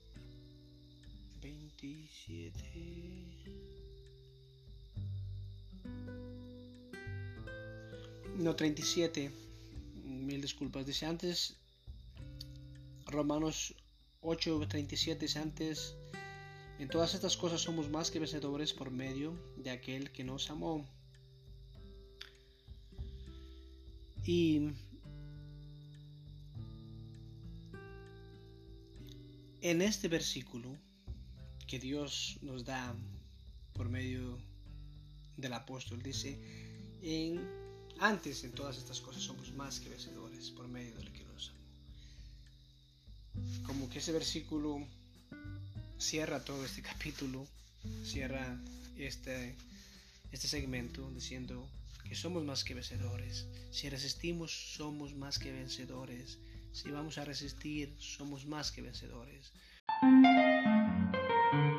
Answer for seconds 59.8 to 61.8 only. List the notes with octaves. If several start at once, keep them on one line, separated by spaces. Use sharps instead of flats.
A5
C4
F5
D#5
A3
F#2
C5
A#4
D3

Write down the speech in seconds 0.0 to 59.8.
27. No, 37. Mil disculpas. Dice antes. Romanos 8, 37 dice antes. En todas estas cosas somos más que vencedores por medio de aquel que nos amó. Y en este versículo que Dios nos da por medio del apóstol dice en antes en todas estas cosas somos más que vencedores por medio del que nos amó como que ese versículo cierra todo este capítulo, cierra este, este segmento diciendo que somos más que vencedores. Si resistimos, somos más que vencedores. Si vamos a resistir, somos más que vencedores.